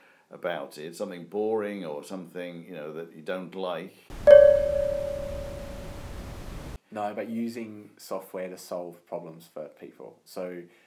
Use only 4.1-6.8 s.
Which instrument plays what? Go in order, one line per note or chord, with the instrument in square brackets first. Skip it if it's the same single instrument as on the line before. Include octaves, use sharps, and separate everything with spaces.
[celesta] C#5 D5